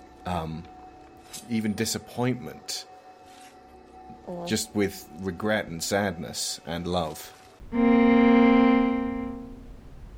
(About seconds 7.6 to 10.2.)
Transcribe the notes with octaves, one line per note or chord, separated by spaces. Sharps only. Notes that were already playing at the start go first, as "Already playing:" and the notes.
A#3 C4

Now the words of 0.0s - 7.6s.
um, even disappointment, Mm. just with regret and sadness and love.